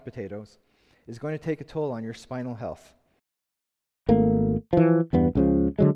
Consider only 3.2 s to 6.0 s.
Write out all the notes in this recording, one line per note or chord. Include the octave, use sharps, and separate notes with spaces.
G#1 A3 A#3
E3 F3
E2 G2 B3
C#2 C#3 F3
D3 F#3 G#3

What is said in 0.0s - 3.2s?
potatoes, is going to take a toll on your spinal health.